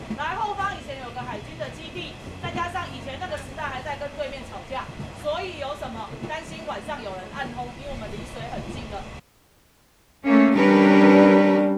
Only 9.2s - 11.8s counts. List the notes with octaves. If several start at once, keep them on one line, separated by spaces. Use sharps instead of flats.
A3 A#3 C#4
G3 C#4 D4 A#4 B4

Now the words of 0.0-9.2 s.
来，后方以前有个海军的基地，再加上以前那个时代还在跟对面吵架，所以有什么担心晚上有人暗轰，因为我们离水很近的。